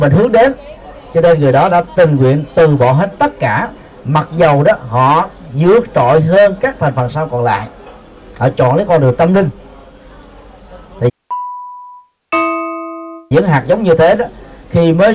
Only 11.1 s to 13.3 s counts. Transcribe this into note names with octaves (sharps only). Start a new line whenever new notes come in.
B5
E4 E5 C6 D#6 C#7 E7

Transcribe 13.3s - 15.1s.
những hạt giống như thế đó, khi mới